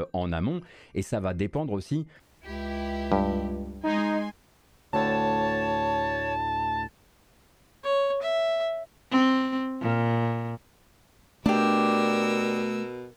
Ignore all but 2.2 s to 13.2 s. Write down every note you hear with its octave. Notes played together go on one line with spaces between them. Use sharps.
C#2 E4 G4
G2
G#3 D#4 G#5 C6
D2 A2 D3 C#5 A5
C#5
E5
C4
A#2
B2 A3 D4 G4 A#4 E6